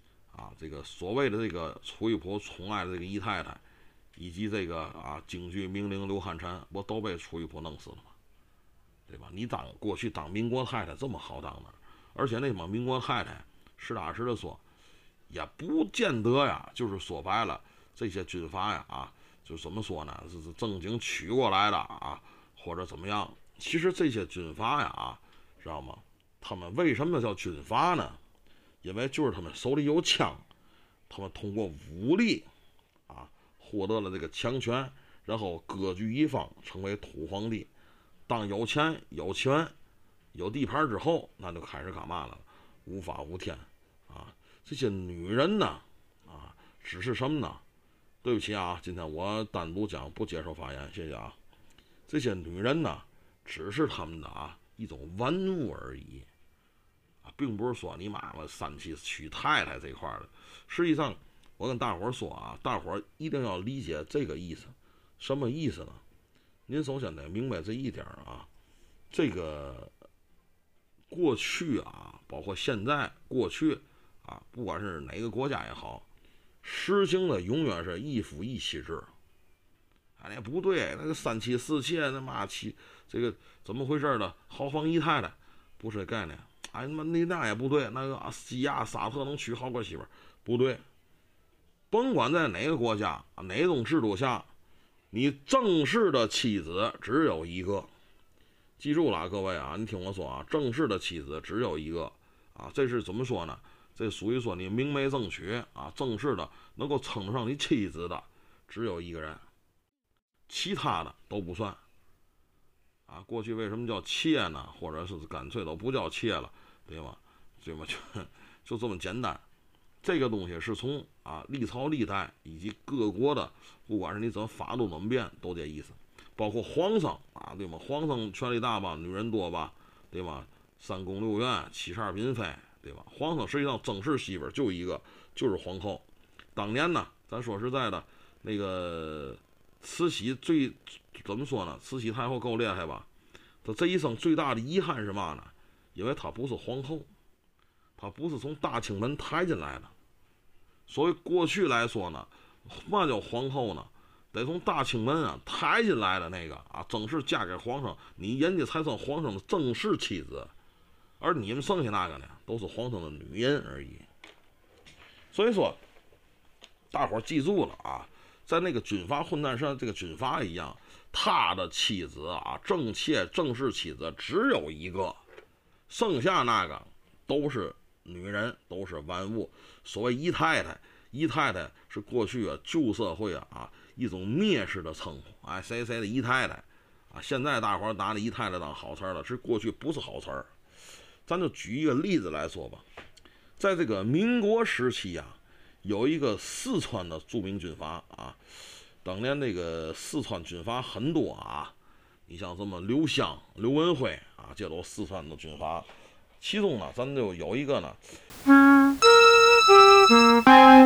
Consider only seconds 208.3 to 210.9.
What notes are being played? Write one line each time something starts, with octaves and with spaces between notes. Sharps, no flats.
C#4
A#4 E6
G4
A#3
C4 G#5